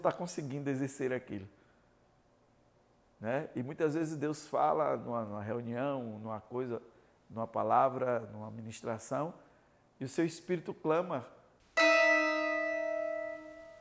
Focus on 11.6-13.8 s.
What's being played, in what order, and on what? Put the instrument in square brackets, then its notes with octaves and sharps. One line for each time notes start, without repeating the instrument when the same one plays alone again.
[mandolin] D#4 E5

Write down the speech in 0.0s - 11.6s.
está conseguindo exercer aquilo. Né? E muitas vezes Deus fala numa, numa reunião, numa coisa, numa palavra, numa ministração, e o seu espírito clama,